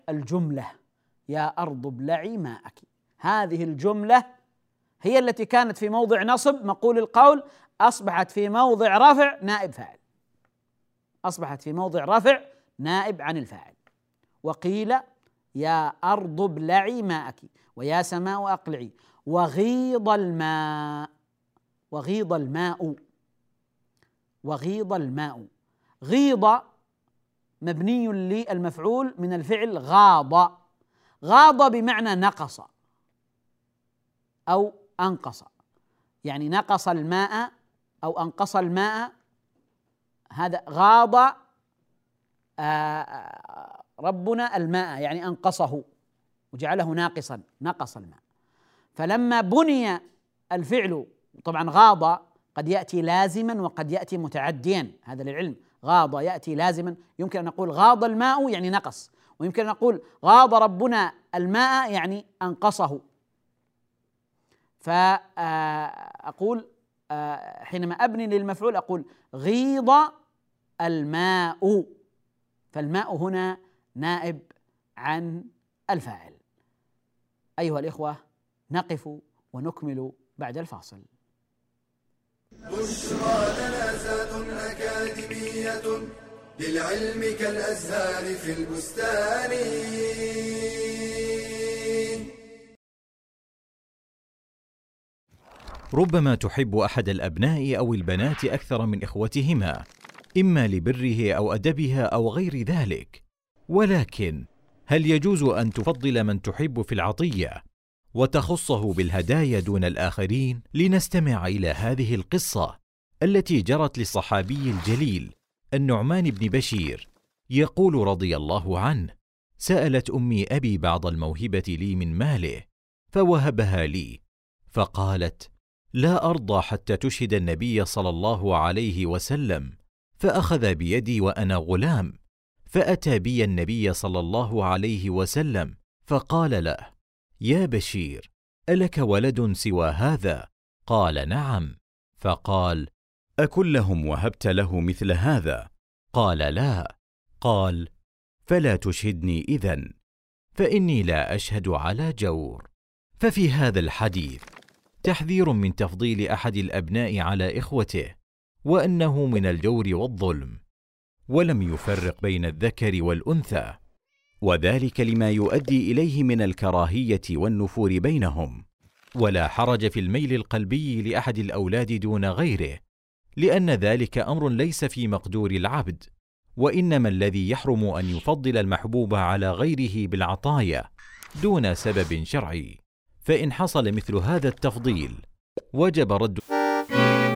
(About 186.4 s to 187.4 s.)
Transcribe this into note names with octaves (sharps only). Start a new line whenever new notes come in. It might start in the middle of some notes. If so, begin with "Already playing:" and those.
D4 G4 A#4
B2 A3 C#4 G4 B4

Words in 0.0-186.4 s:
الجملة. يا أرض ابلعي ماءك. هذه الجملة هي التي كانت في موضع نصب مقول القول أصبحت في موضع رفع نائب فاعل. أصبحت في موضع رفع نائب عن الفاعل. وقيل يا أرض ابلعي ماءك ويا سماء أقلعي. وغيض الماء وغيض الماء وغيض الماء. غيض مبني للمفعول من الفعل غاض. غاض بمعنى نقص أو أنقص. يعني نقص الماء أو أنقص الماء. هذا غاض آه، ربنا الماء يعني أنقصه وجعله ناقصا نقص الماء. فلما بني الفعل طبعا غاض قد يأتي لازما وقد يأتي متعديا هذا للعلم. غاض يأتي لازما يمكن أن نقول غاض الماء يعني نقص. ويمكن أن نقول غاض ربنا الماء يعني أنقصه. فأقول آه، حينما أبني للمفعول أقول غيض الماء. فالماء هنا نائب عن الفاعل. أيها الإخوة نقف ونكمل بعد الفاصل. بشرى لنا زاد أكاديمية. للعلم كالأزهار في البستان. ربما تحب أحد الأبناء أو البنات أكثر من إخوتهما إما لبره أو أدبها أو غير ذلك. ولكن هل يجوز أن تفضل من تحب في العطية وتخصه بالهدايا دون الآخرين؟ لنستمع إلى هذه القصة التي جرت للصحابي الجليل. النعمان بن بشير يقول رضي الله عنه سألت أمي أبي بعض الموهبة لي من ماله فوهبها لي فقالت لا أرضى حتى تشهد النبي صلى الله عليه وسلم فأخذ بيدي وأنا غلام فأتى بي النبي صلى الله عليه وسلم فقال له يا بشير ألك ولد سوى هذا؟ قال نعم. فقال اكلهم وهبت له مثل هذا؟ قال لا. قال فلا تشهدني إذن فإني لا أشهد على جور. ففي هذا الحديث تحذير من تفضيل أحد الأبناء على إخوته وأنه من الجور والظلم ولم يفرق بين الذكر والأنثى وذلك لما يؤدي إليه من الكراهية والنفور بينهم. ولا حرج في الميل القلبي لأحد الأولاد دون غيره. لأن ذلك أمر ليس في مقدور العبد وإنما الذي يحرم أن يفضل المحبوب على غيره بالعطايا دون سبب شرعي. فإن حصل مثل هذا التفضيل وجب رد